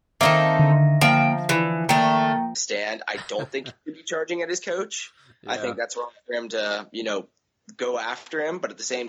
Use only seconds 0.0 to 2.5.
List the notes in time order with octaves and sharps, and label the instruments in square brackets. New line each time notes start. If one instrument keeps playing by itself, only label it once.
[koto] D#3 A#3 [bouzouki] C4 D#4 A4 [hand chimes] E5 A#6
[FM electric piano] D3
[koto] F3 [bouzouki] A#3 G5
[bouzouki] E3
[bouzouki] D#3 A3 [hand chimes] A#3 G5 A#5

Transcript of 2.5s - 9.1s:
stand. I don't think he should be charging at his coach. Yeah. I think that's wrong for him to, you know, go after him, but at the same